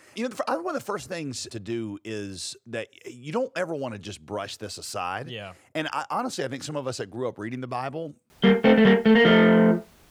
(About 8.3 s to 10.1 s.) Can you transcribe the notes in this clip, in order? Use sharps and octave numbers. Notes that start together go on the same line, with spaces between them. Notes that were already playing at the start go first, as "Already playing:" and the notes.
G3 A#3
A3 C4
A3
G3 A#3
A3
A#3
F3 A3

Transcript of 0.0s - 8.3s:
You know, the, I think one of the first things to do is that you don't ever want to just brush this aside. Yeah. And I, honestly, I think some of us that grew up reading the Bible